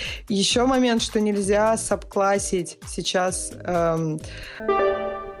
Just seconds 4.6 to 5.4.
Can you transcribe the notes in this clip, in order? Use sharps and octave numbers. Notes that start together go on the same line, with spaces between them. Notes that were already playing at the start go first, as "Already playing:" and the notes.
Already playing: A3
G4
D5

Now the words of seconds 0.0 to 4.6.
Еще момент, что нельзя сабклассить сейчас эм,